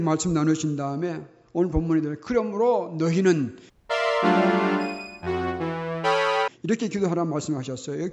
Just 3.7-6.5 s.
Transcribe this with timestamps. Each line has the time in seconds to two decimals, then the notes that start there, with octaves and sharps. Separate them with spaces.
3.89 A#4 D5 E5 F5 C6
4.22 F#3 G3 A3 D4 F4 F5
4.79 D#7
5.22 F2 F#4
5.60 E3
6.03 A4 C#5 G5 B5 D#6 F6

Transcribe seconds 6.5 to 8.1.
이렇게 기도하라 말씀하셨어요.